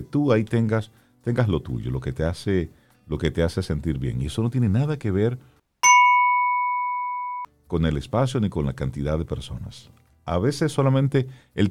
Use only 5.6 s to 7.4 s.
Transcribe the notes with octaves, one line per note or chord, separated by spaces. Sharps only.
B5 C#7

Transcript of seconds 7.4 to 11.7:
con el espacio ni con la cantidad de personas. A veces solamente el